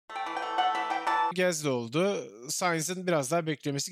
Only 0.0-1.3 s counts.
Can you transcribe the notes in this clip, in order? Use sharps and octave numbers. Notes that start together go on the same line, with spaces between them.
A3
G5
E3
G5
A3
A3 F#5
E3 E5
E3 G5
E3 A5